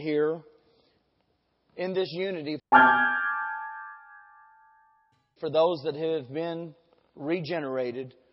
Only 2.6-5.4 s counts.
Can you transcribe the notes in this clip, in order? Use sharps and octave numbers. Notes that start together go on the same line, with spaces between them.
G#5 A5 D6 F6 G6 G#6